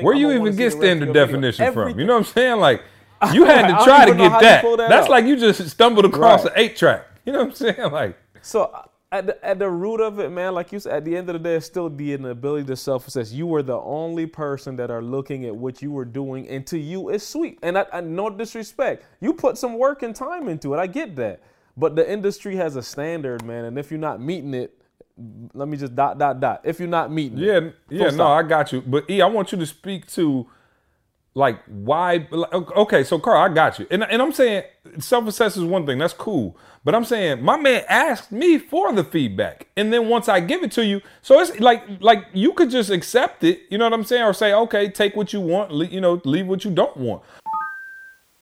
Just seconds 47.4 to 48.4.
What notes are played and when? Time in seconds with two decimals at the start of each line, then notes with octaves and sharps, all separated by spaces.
47.46 A5
47.53 D#6
47.61 G6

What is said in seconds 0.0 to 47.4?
Where you even get the rest of standard definition from? You know what I'm saying? Like you had to try to even know how get that. that That's out. like you just stumbled across Right. an eight track. You know what I'm saying? Like So at the, at the root of it, man, like you said, at the end of the day, it's still the inability to self-assess. You were the only person that are looking at what you were doing, and to you, it's sweet. And I, I no disrespect, you put some work and time into it. I get that, but the industry has a standard, man, and if you're not meeting it, let me just dot dot dot. If you're not meeting yeah, it, yeah. full No. I got you. But E, I want you to speak to like why okay so Karl i got you. And, and i'm saying self-assess is one thing that's cool. But i'm saying my man asked me for the feedback. And then once i give it to you so it's like like you could just accept it you know what i'm saying? Or say okay take what you want you know leave what you don't want